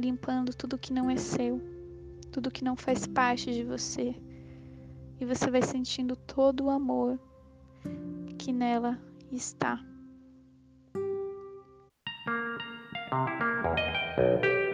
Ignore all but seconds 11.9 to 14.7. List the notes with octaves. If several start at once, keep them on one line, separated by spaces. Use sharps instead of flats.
A#5
A#3
A#5
F5
C3
E4
A#3
E2
D#5
G5
B1
G4